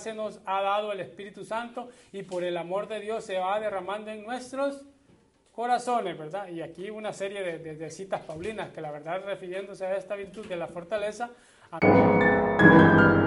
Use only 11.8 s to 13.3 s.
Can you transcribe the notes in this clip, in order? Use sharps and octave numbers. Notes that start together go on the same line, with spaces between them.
A1 G#2 F3 G#3 B3 C#7
A6
G#1 G2 E3 G#3 G#6
G6
F6